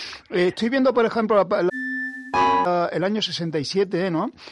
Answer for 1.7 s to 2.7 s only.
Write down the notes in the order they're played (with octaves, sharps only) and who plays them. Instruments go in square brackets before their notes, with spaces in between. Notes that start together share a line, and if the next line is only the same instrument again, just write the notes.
[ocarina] C4 [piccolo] A6
[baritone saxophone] F#2 [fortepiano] G#5 [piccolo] B5